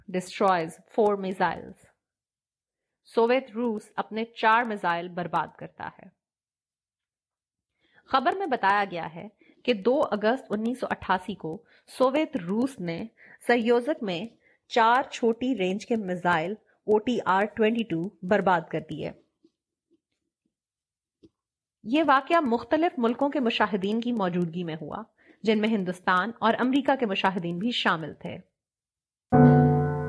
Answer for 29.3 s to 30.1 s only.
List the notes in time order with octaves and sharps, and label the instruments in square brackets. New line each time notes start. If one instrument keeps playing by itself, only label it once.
[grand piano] F2 D3 B3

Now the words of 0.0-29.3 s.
destroys four missile Soviet روس اپنے چار میزائل برباد کرتا ہے خبر میں بتایا گیا ہے کہ دو اگست انیس سو اٹھاسی کو سوویت روس نے سیوزک میں چار چھوٹی رینج کے missile O T R twenty two برباد کر دیے یہ واقعہ مختلف ملکوں کے مشاہدین کی موجودگی میں ہوا جن میں ہندوستان اور امریکہ کے مشاہدین بھی شامل تھے